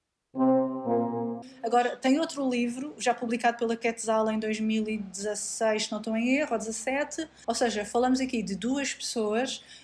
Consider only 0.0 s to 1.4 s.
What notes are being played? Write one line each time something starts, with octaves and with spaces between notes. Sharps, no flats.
C3 C4
A#2 A#3